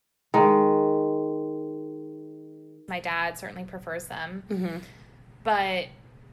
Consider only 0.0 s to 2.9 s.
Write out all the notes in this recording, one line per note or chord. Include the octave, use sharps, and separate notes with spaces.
D#3 G#3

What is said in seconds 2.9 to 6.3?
My dad certainly prefers them, Mm-hmm. but